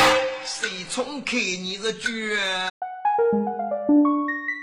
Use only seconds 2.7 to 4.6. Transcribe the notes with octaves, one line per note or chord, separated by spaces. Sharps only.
F#5
G#5
A#4
G#3
F#5
F5
D5
D4
C#6
A#6
B6